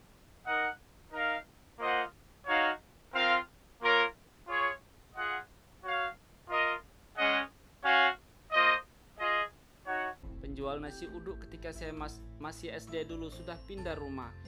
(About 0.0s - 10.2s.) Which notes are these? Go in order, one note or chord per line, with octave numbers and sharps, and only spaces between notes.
D#4 A#4 D#5 F#5
D#4 A#4 F5
A#3 F4 C5 D#5 F#5
D#4 F#4 C#5 F5
C4 F4 A#4 F5
A#3 F4 A#4 C#5
F4 G#4 C#5
F4 G#4 D#5 F#5
F#4 C#5 F5
F4 A#4 D#5
G#3 C#4 G#4 D#5 F#5
C#4 F#4 C#5 F5
A#3 F4 C5 D#5
F4 G#4 D#5
D#4 F#4 C#5 F#5